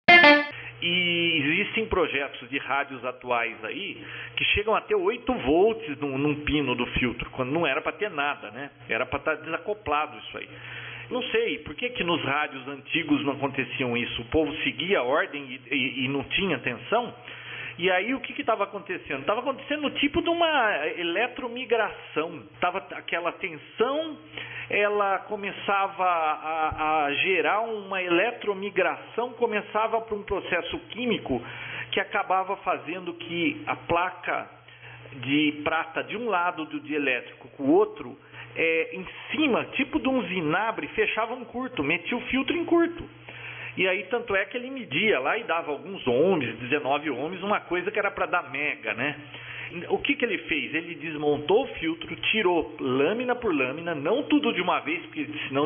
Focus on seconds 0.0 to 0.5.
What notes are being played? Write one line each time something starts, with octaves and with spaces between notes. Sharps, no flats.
F4
D4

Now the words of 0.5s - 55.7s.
E existem projetos de rádios atuais aí que chegam a ter 8 volts num, num pino do filtro, quando não era para ter nada, né? Era para estar tá desacoplado isso aí. Não sei, por que, que nos rádios antigos não aconteciam isso? O povo seguia a ordem e, e, e não tinha tensão? E aí o que estava acontecendo? Estava acontecendo o tipo de uma eletromigração. Tava aquela tensão, ela começava a, a gerar uma eletromigração, começava por um processo químico que acabava fazendo que a placa de prata de um lado do dielétrico com o outro é, em cima, tipo de um zinabre, fechava um curto, metia o filtro em curto. E aí, tanto é que ele media lá e dava alguns ohms, 19 ohms, uma coisa que era para dar mega, né? O que, que ele fez? Ele desmontou o filtro, tirou lâmina por lâmina, não tudo de uma vez, porque senão